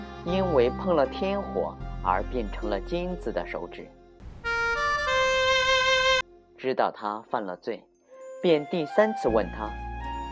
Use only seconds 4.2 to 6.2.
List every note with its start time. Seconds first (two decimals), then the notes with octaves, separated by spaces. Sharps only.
4.45 A#4
4.76 D5
4.98 D5
5.07 C5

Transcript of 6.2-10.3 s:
知道她犯了罪，便第三次问她